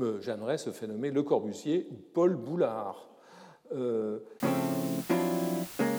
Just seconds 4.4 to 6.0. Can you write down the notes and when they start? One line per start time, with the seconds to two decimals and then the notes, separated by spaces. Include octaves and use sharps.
4.43 A2 C#3 F3 G3 A3 C4
5.09 F3 F#3 C4 D4 E4 F4
5.79 C#3 G#3 A#3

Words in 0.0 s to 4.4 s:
Jeanneret se fait nommer Le Corbusier ou Paul Boulard. Euh,